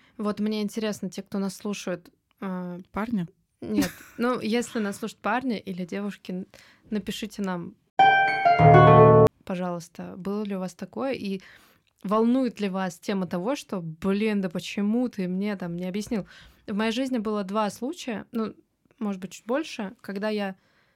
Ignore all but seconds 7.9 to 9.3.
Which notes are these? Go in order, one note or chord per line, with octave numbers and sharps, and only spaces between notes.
G5
C#7
F5
D#1
F#4
A3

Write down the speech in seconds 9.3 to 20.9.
пожалуйста, было ли у вас такое, и волнует ли вас тема того, что, блин, да почему ты мне там не объяснил? В моей жизни было два случая, ну, может быть, чуть больше, когда я